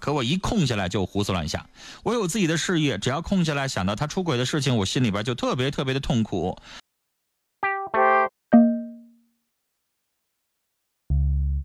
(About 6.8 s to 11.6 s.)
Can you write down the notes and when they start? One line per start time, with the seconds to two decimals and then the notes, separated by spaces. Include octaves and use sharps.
7.63 G4
7.94 A3 G4 C5
8.52 A#3 D#5 G6
11.10 C#2